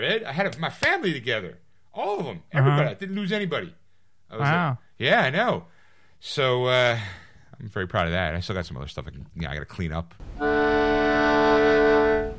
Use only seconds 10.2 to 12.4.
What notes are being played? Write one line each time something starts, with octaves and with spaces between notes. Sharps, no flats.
D3 A3 F#5